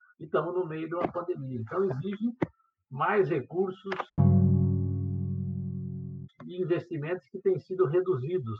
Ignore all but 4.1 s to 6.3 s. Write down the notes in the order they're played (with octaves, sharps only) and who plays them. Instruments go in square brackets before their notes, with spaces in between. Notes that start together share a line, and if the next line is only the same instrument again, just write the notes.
[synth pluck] G2 C#3 F#3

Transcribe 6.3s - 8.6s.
e investimentos que têm sido reduzidos.